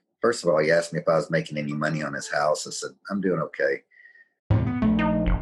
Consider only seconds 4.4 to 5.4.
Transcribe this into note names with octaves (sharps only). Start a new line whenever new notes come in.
E2 A2 C3
B3
A#1 A3
D#4
F#1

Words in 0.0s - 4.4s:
first of all, he asked me if I was making any money on his house. I said, I'm doing okay.